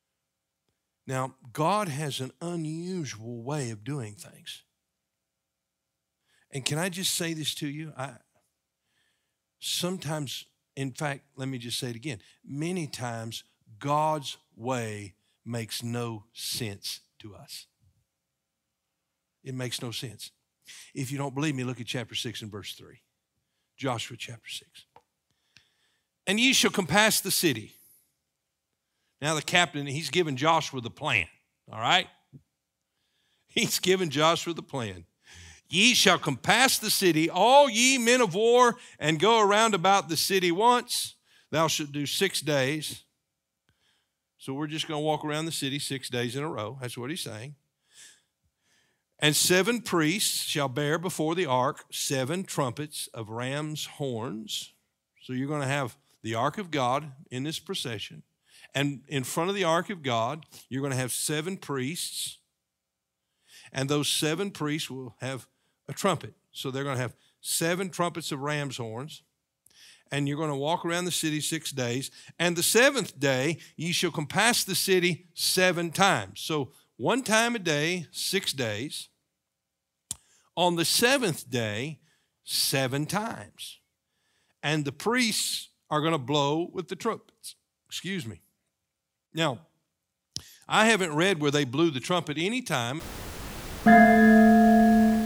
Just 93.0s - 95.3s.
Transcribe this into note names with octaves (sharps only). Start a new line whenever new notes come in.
A3 F5 G#6 A6